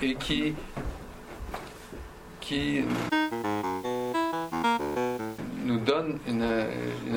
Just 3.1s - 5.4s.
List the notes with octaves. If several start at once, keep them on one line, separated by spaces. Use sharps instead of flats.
D#4
A#2
G#2
F#2
B2
E4
E3
E2
A#3
D2
B2
A2